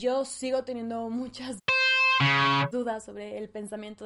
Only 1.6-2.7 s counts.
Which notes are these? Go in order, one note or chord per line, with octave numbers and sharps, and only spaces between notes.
C5
C#3